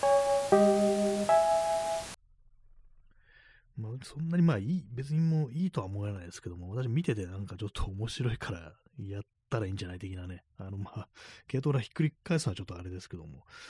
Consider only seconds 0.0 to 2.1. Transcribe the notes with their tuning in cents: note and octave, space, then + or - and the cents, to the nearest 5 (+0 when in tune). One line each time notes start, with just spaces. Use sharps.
C#5 +15 G#5 -30
G#3 -40 G4 +0 D#5 +0
E5 +0 G#5 +0